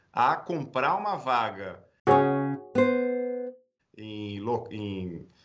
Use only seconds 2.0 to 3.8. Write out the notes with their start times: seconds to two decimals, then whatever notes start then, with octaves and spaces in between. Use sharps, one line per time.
2.07 C#3 C#4 F#4 G#4 C#5
2.75 B3 C5